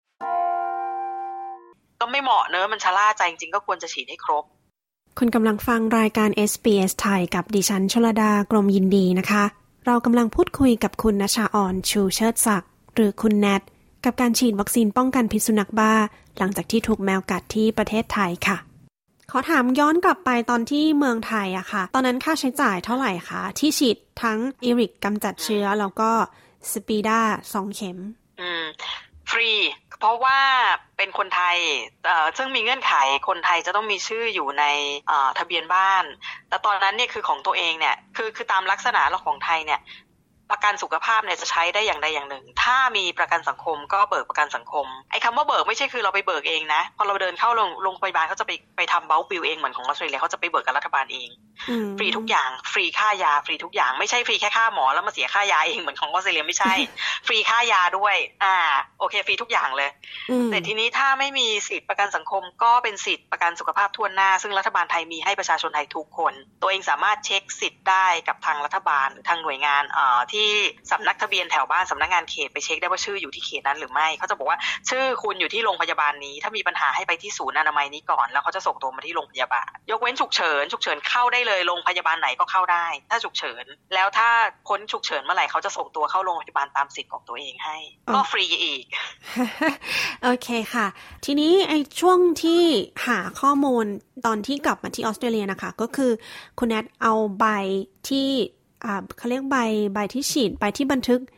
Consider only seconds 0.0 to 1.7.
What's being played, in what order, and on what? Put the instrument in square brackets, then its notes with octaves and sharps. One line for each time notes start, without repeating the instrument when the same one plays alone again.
[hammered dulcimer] F4 A#4 B5 [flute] G5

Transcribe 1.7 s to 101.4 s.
ก็ไม่เหมาะเนอะมันชะล่าใจจริงๆก็ควรจะฉีดให้ครบ คุณกำลังฟังรายการ SBS ไทยกับดิฉันชลดากรมยินดีนะคะ เรากำลังพูดคุยกับคุณนชาออนชูเชิดศักดิ์หรือคุณแนทกับการฉีดวัคซีนป้องกันพิษสุนัขบ้าหลังจากที่ถูกแมวกัดที่ประเทศไทยค่ะ ขอถามย้อนกลับไปตอนที่เมืองไทยอะค่ะ ตอนนั้นค่าใช้จ่ายเท่าไหร่คะที่ฉีดทั้ง ERIG กำจัดเชื้อแล้วก็ Speeda สองเข็มอืมฟรีเพราะว่าเป็นคนไทยซึ่งมีเงื่อนไขคนไทยจะต้องมีชื่ออยู่ในทะเบียนบ้านแต่ตอนนั้นเนี่ยคือของตัวเองเนี่ยคือคือตามลักษณะเราของไทยเนี่ย ประกันสุขภาพเนี่ยจะใช้ได้อย่างใดอย่างหนึ่ง ถ้ามีประกันสังคมก็เบิกประกันสังคม ไอ้คำว่าเบิกไม่ใช่คือเราไปเบิกเองนะ พอเราเดินเข้าโรงโรงพยาบาลเขาจะไปไปทำ bulk bill เองเหมือนของออสเตรเลียเขาจะไปเบิกกับรัฐบาลเอง ฟรีทุกอย่าง ฟรีค่ายา ฟรีทุกอย่าง ไม่ใช่ฟรีแค่ค่าหมอแล้วมาเสียค่ายาเองเหมือนของออสเตรเลียไม่ใช่ฟรีค่ายาด้วย อ่าโอเค ฟรีทุกอย่างเลยแต่ทีนี้ถ้าไม่มีสิทธิประกันสังคมก็เป็นสิทธิประกันสุขภาพทั่วหน้า ซึ่งรัฐบาลไทยมีให้ประชาชนไทยทุกคนตัวเองสามารถเช็คสิทธิ์ได้กับทางรัฐบาลหรือทางหน่วยงานเอ่อที่สำนักทะเบียนแถวบ้านสำนักงานเขตไปเช็คได้ว่าชื่ออยู่ที่เขตนั้นหรือไม่เขาจะบอกว่าชื่อคุณอยู่ที่โรงพยาบาลนี้ ถ้ามีปัญหาให้ไปที่ศูนย์อนามัยนี้ก่อน แล้วเขาจะส่งตัวมาที่โรงพยาบาล ยกเว้นฉุกเฉินฉุกเฉินเข้าได้เลยโรงพยาบาลไหนก็เข้าได้ ถ้าฉุกเฉินแล้วถ้าพ้นฉุกเฉินเมื่อไหร่เขาจะส่งตัวเข้าโรงพยาบาลตามสิทธิ์ของตัวเองให้ก็ฟรีอีกโอเคค่ะทีนี้ไอ้ช่วงที่หาข้อมูลตอนที่กลับมาที่ออสเตรเลียนะคะ ก็คือคุณแนทเอาใบที่อ่าเขาเรียกใบใบที่ฉีดใบที่บันทึก